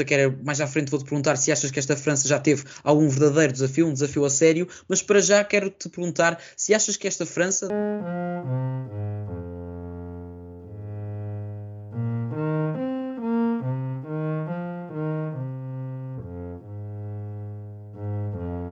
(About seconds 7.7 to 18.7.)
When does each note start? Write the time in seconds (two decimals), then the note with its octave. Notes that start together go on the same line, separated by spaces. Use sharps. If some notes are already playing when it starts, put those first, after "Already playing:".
Already playing: G#3
8.05 F3
8.48 C3
8.91 G#2
9.34 F2
10.63 G#2
11.92 A#2
12.35 D#3
12.79 C4
13.22 A#3
13.65 C3
14.08 D#3
14.51 F3
14.94 D#3
15.37 C3
16.23 F2
16.66 G#2
17.96 G#2
18.38 F2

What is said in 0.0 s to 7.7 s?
que era mais à frente vou-te perguntar se achas que esta França já teve algum verdadeiro desafio, um desafio a sério, mas para já quero-te perguntar se achas que esta França,